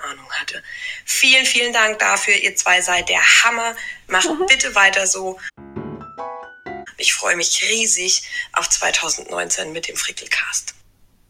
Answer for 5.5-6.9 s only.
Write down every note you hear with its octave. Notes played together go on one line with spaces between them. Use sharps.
C#2
D#2 A2 D3 F#3 G#3
E6
B4 E5 G5 G#5 B5 C#6
F#6
C#2 F#4 F5 F#5 B6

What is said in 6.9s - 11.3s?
Ich freue mich riesig auf 2019 mit dem Frickelcast.